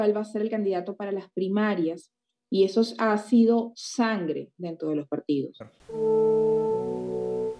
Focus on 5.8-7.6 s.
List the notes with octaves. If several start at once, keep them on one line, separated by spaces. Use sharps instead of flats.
D#3 A3 A4
B2 F#3 B3
A4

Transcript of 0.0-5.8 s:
va, a ser el candidato para las primarias y eso ha sido sangre dentro de los partidos,